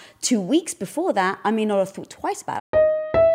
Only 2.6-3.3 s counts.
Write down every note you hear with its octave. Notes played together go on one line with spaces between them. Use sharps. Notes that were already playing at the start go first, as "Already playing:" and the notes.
D#5
E5